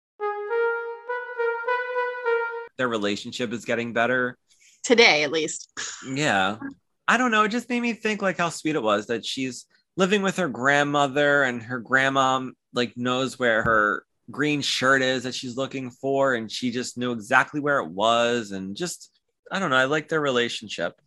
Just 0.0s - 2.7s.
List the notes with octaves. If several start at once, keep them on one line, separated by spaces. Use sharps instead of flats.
G#4
A#4
B4
A#4
B4
B4
A#4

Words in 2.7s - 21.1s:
Their relationship is getting better. Today, at least. Yeah. I don't know. It just made me think like how sweet it was that she's living with her grandmother and her grandma like knows where her green shirt is that she's looking for and she just knew exactly where it was and just I don't know. I like their relationship.